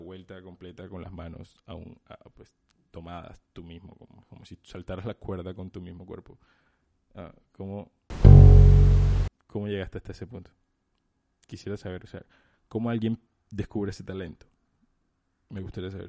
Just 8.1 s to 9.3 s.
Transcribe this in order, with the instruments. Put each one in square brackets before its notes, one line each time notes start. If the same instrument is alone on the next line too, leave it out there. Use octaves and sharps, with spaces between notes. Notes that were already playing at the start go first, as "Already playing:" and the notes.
[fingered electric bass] F#1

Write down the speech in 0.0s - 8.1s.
vuelta completa con las manos aún pues tomadas tú mismo, como, como si saltaras la cuerda con tu mismo cuerpo? Ah, ¿cómo,